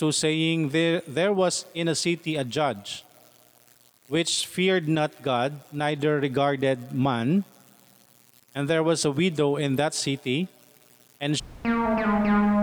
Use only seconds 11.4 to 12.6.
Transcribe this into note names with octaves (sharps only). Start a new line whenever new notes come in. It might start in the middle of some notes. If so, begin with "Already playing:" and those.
A#3
A3
A3
G#3
G#3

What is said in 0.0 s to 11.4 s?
2 saying, There, there was in a city a judge, which feared not God, neither regarded man. And there was a widow in that city, and